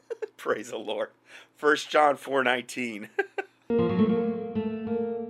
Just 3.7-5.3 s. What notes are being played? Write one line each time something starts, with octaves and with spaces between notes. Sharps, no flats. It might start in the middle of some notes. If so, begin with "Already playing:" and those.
Already playing: A#3
F3
F#3
A3
A#3
A3
A#3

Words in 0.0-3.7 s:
Praise the Lord. 1 John 4:19.